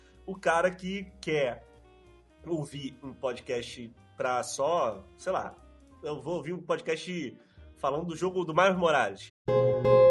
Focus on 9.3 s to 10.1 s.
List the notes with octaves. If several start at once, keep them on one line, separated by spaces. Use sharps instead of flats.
B2 G#4 C5
B2
G#4 C5